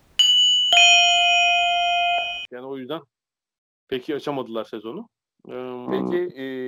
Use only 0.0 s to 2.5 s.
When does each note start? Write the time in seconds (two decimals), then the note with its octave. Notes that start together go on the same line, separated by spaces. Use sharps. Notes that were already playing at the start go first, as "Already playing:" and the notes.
0.19 F#7
0.73 F5 D#7 G7